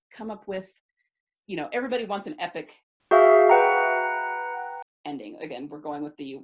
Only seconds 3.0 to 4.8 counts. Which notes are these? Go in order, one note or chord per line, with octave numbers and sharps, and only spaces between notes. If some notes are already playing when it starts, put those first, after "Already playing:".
F#4 G#4 E5 F5
B4 F#5 G5 A#5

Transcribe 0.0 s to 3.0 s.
come up with, you know, everybody wants an epic